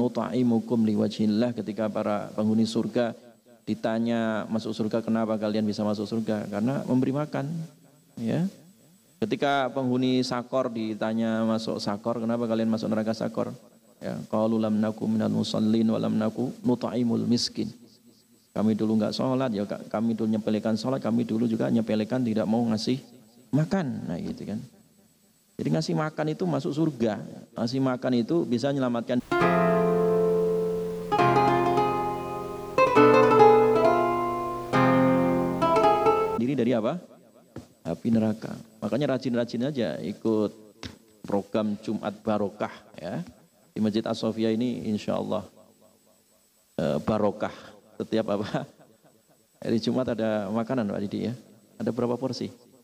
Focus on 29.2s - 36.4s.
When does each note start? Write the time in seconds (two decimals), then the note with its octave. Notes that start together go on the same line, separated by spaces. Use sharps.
29.31 F4
29.40 A2 F3 A3 C4 G#4
31.12 G#4
31.18 F2 C3 G#3 F4
31.36 G#4
31.48 F4
31.66 F4
31.77 G#4
32.78 C5
32.87 B4
32.95 B2 B3 D4 A4
33.14 C5
33.23 B4
33.31 A4
33.39 G#4
33.75 E4
33.84 F4
34.73 F2 C3 F3 G#3 C4
35.62 E4
35.76 A4
35.83 G#4
36.06 A4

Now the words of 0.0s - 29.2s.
nut'imukum liwajhillah ketika para penghuni surga ditanya masuk surga kenapa kalian bisa masuk surga? Karena memberi makan, ya. Ketika penghuni sakor ditanya masuk sakor, kenapa kalian masuk neraka sakor? Ya, qalu lam naku minal musallin wa lam naku nut'imul miskin. Kami dulu nggak sholat, ya kami dulu nyepelekan sholat, kami dulu juga nyepelekan tidak mau ngasih makan, nah gitu kan. Jadi ngasih makan itu masuk surga, ngasih makan itu bisa menyelamatkan